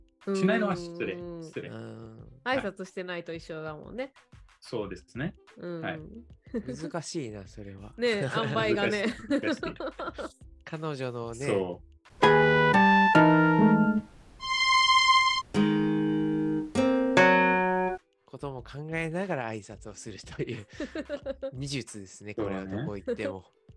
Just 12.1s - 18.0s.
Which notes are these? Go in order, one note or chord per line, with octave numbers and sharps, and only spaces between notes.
D#2 G#4 B4 G#5 B5
G3 A5
E3 D#4 A#4 A5 F6
G#3 A3
C6
D#3 G#3
A#3 C4
F#3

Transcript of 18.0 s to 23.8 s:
ことも考えながら挨拶をするという技術ですね、これはどこ行っても。